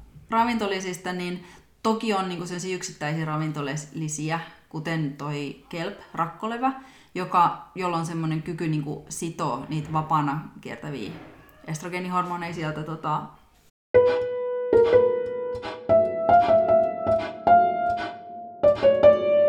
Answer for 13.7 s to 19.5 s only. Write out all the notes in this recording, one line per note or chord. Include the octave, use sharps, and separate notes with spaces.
B4
A#4
B4
E5
F5
E5
E5
E5
F5
D5
C#5
D5